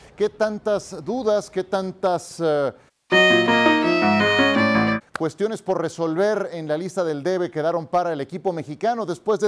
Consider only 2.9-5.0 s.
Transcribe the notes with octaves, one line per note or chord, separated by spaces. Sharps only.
F#3 D#5
A#2
A#3 D#5
D#4
F3 E5
G#2
G#3 D#5
C#4
A2 D5
A1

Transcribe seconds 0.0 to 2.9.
¿qué tantas dudas, qué tantas eh,